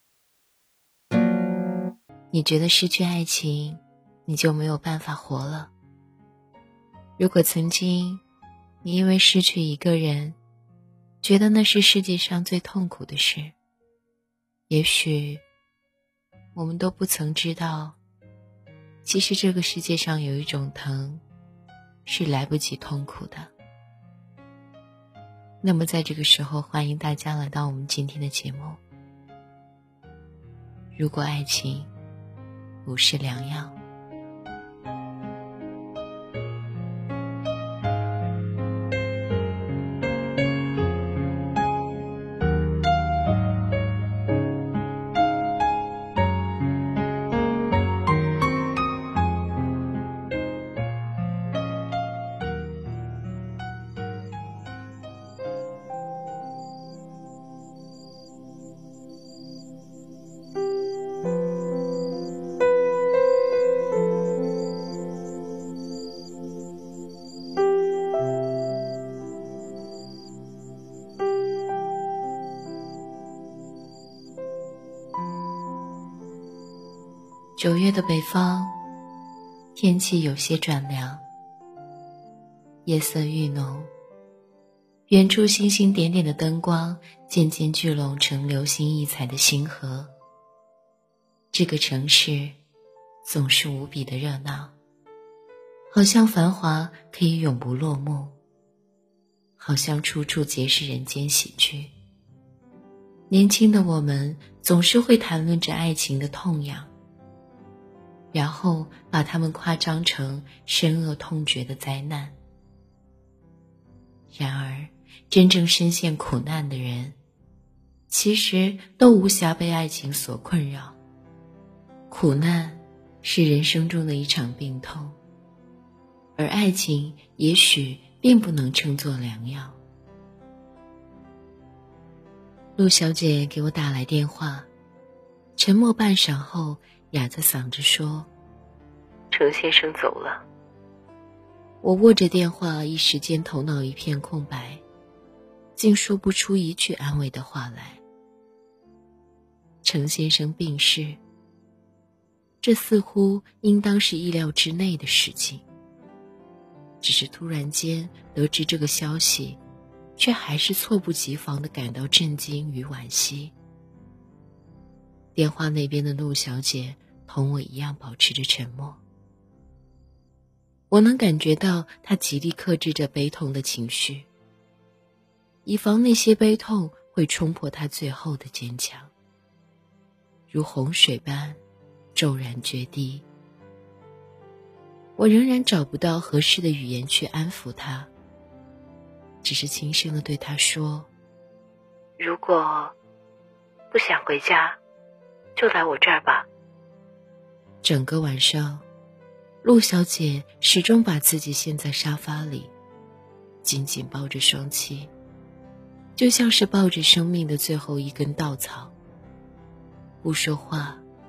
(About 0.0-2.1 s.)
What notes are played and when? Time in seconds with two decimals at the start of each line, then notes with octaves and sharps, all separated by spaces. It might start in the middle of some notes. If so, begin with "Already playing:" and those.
1.11 F3 F#3 A#3 D5